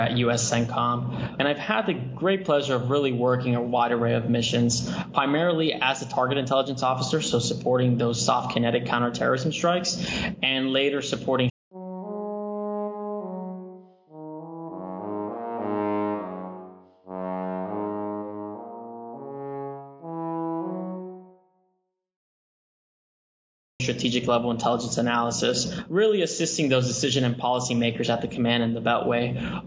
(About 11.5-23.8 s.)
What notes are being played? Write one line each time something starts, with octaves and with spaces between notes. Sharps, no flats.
F#3
G#3
G#3
F#3
D#3
E3
F#2
G#2
A#2
G#2
F#2
F#2
G#2
G#2
A#2
C#3
E3
F#3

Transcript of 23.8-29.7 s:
strategic level intelligence analysis, really assisting those decision and policy makers at the command and the Beltway.